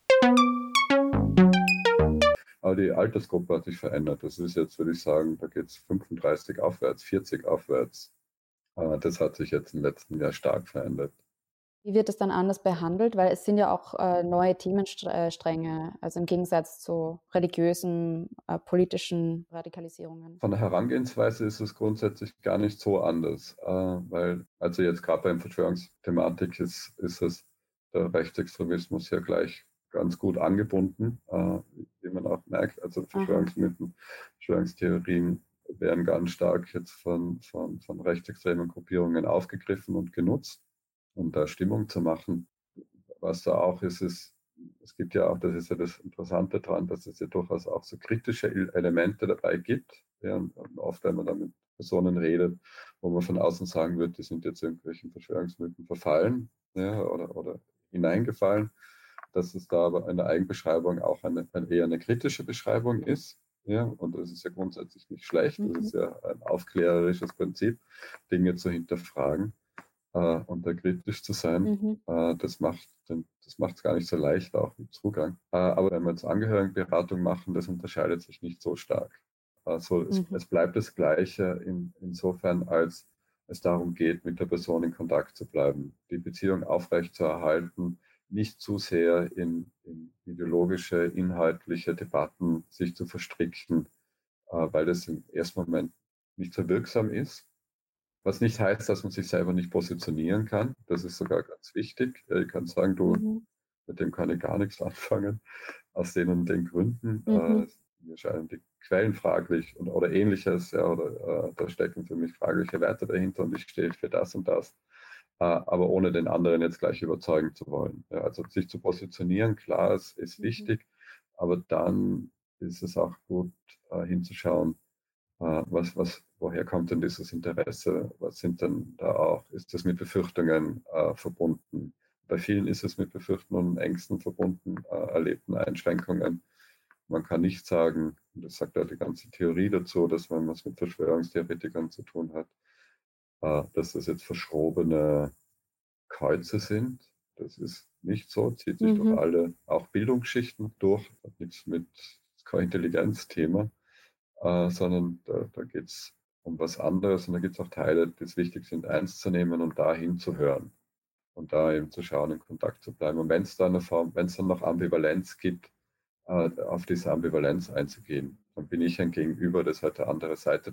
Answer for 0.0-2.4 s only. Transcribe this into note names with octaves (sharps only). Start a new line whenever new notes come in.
C5
B3
D6
C#6
C#4
G#1
F#3
G5
D#7
A#4
D#2
D5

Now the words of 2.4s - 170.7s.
Aber die Altersgruppe hat sich verändert. Das ist jetzt, würde ich sagen, da geht es 35 aufwärts, 40 aufwärts. Das hat sich jetzt im letzten Jahr stark verändert. Wie wird es dann anders behandelt? Weil es sind ja auch äh, neue Themenstränge, also im Gegensatz zu religiösen, äh, politischen Radikalisierungen. Von der Herangehensweise ist es grundsätzlich gar nicht so anders, äh, weil also jetzt gerade beim Verschwörungsthematik ist, ist es der Rechtsextremismus ja gleich ganz gut angebunden, äh, wie man auch merkt. Also Verschwörungsmythen, Verschwörungstheorien werden ganz stark jetzt von, von, von rechtsextremen Gruppierungen aufgegriffen und genutzt, um da Stimmung zu machen. Was da auch ist, ist, es gibt ja auch, das ist ja das Interessante daran, dass es ja durchaus auch so kritische Elemente dabei gibt. Ja, und oft, wenn man da mit Personen redet, wo man von außen sagen wird, die sind jetzt irgendwelchen Verschwörungsmythen verfallen ja, oder, oder hineingefallen dass es da aber eine Eigenbeschreibung auch eine, eine eher eine kritische Beschreibung ist. Ja, und das ist ja grundsätzlich nicht schlecht. Das ist mhm. ja ein aufklärerisches Prinzip, Dinge zu hinterfragen äh, und da kritisch zu sein. Mhm. Äh, das macht das macht es gar nicht so leicht, auch mit Zugang. Äh, aber wenn wir jetzt Angehörigenberatung machen, das unterscheidet sich nicht so stark. Also mhm. es, es, bleibt das Gleiche in, insofern, als es darum geht, mit der Person in Kontakt zu bleiben, die Beziehung aufrechtzuerhalten, nicht zu sehr in, in ideologische, inhaltliche Debatten sich zu verstricken, äh, weil das im ersten Moment nicht so wirksam ist. Was nicht heißt, dass man sich selber nicht positionieren kann. Das ist sogar ganz wichtig. Ich kann sagen, du, mhm. mit dem kann ich gar nichts anfangen, aus den und den Gründen. Mhm. Äh, mir scheinen die Quellen fraglich und, oder ähnliches, ja, oder äh, da stecken für mich fragliche Werte dahinter und ich stehe für das und das. Äh, aber ohne den anderen jetzt gleich überzeugen zu wollen. also sich zu positionieren, klar, es ist mhm. wichtig, aber dann ist es auch gut äh, hinzuschauen, äh, was, was, woher kommt denn dieses Interesse? Was sind denn da auch, ist das mit Befürchtungen äh, verbunden? Bei vielen ist es mit Befürchtungen und Ängsten verbunden, äh, erlebten Einschränkungen. Man kann nicht sagen, und das sagt ja die ganze Theorie dazu, dass man was mit Verschwörungstheoretikern zu tun hat, dass das jetzt verschrobene Kreuze sind. Das ist nicht so, zieht sich mhm. durch alle, auch Bildungsschichten durch, hat nichts mit, kein Intelligenzthema, äh, sondern da, da geht es um was anderes und da gibt es auch Teile, die es wichtig sind, eins zu nehmen und da hinzuhören und da eben zu schauen, in Kontakt zu bleiben. Und wenn es da eine Form, wenn es dann noch Ambivalenz gibt, äh, auf diese Ambivalenz einzugehen dann bin ich ein Gegenüber, das halt eine andere Seite